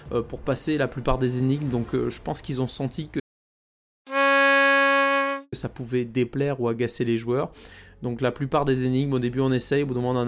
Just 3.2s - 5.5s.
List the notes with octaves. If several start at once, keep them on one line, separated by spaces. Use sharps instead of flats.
C#4